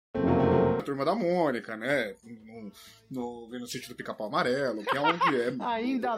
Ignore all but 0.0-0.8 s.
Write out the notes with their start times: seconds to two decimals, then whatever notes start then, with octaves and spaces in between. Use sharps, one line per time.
0.14 F#1 F2 C3 A3 C4
0.27 F#3 A#3
0.39 A3 C4
0.51 F#3 A#3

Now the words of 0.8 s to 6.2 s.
a turma da Mônica, né? No, no, vendo o sítio do pica-pau amarelo, que é onde é. Ainda